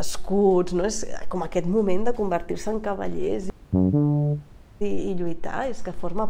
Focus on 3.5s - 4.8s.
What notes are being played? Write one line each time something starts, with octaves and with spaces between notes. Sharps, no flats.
F#2
F#2
D3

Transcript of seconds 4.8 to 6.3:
i, i lluitar, és que forma